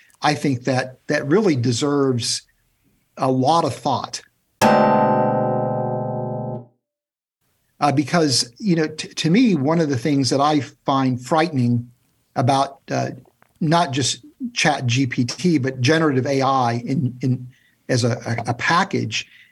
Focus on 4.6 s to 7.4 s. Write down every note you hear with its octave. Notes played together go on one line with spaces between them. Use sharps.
D2 B2 G#3 C4 A5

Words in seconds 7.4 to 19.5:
uh, because you know t- to me one of the things that I find frightening about uh, not just Chat GPT but generative AI in in as a, a, package